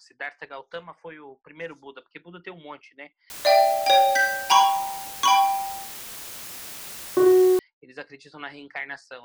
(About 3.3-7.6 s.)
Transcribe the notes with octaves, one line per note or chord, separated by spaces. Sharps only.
D5 E5 G5
C#5 G5
G6 B6
G5 A#5 B5 C#6
G5 B5 C#6
F#4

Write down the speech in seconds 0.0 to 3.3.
Siddhartha Gautama foi o primeiro Buda, porque Buda tem um monte, né?